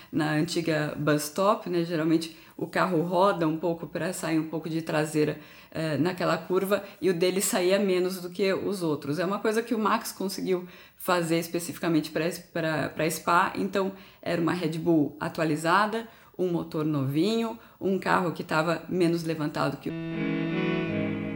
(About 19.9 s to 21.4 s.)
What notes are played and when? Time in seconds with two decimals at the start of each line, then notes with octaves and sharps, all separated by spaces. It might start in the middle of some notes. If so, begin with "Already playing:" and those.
Already playing: E3
20.11 D#3 G#3 C#4
20.49 F#3 A3 D4 F#4 B4
20.87 G#2 D#3 G#3 C#4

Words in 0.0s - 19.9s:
na antiga bus stop, né? Geralmente o carro roda um pouco para sair um pouco de traseira eh, naquela curva e o dele saía menos do que os outros. É uma coisa que o Max conseguiu fazer especificamente para Spa, então era uma Red Bull atualizada, um motor novinho, um carro que estava menos levantado que